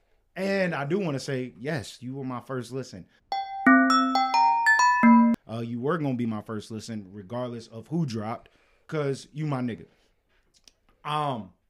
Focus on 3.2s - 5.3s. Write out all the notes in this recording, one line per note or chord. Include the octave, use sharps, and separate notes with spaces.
G5
C4
E6
G5
A#5
A6
B5
A#3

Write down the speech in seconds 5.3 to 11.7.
Uh, you were going to be my first listen, regardless of who dropped, cause you my nigga. Um,